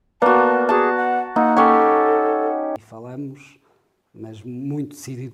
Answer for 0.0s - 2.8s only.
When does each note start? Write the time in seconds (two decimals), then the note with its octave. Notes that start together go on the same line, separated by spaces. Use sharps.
0.22 A#3 B3 F#4 B4 D5 A5
0.69 F#4 G#4 A5
0.96 F#5
1.36 A#3 D#4 F#5
1.57 C#4 G4 A4 C#5 F#5